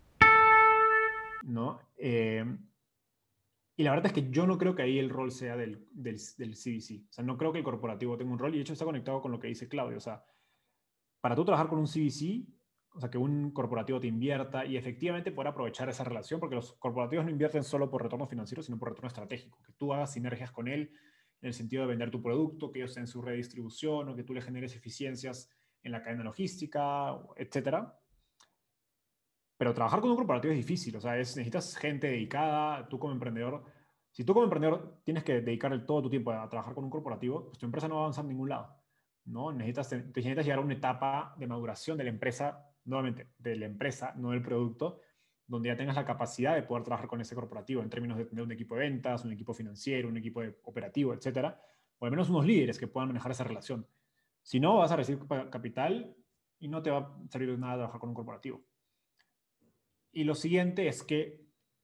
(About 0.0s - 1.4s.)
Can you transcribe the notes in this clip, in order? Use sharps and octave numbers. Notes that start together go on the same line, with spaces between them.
A4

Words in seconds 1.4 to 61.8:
¿no? Eh, y la verdad es que yo no creo que ahí el rol sea del, del, del, CBC. O sea, no creo que el corporativo tenga un rol y de hecho está conectado con lo que dice Claudio. O sea, para tú trabajar con un CBC, o sea, que un corporativo te invierta y efectivamente poder aprovechar esa relación, porque los corporativos no invierten solo por retorno financiero, sino por retorno estratégico. Que tú hagas sinergias con él en el sentido de vender tu producto, que ellos estén en su redistribución o que tú le generes eficiencias en la cadena logística, etcétera pero trabajar con un corporativo es difícil, o sea, es, necesitas gente dedicada, tú como emprendedor, si tú como emprendedor tienes que dedicarle todo tu tiempo a trabajar con un corporativo, pues tu empresa no va a avanzar a ningún lado, ¿no? Necesitas, necesitas llegar a una etapa de maduración de la empresa, nuevamente, de la empresa, no del producto, donde ya tengas la capacidad de poder trabajar con ese corporativo en términos de tener un equipo de ventas, un equipo financiero, un equipo operativo, etcétera, o al menos unos líderes que puedan manejar esa relación. Si no, vas a recibir capital y no te va a servir de nada trabajar con un corporativo. Y lo siguiente es que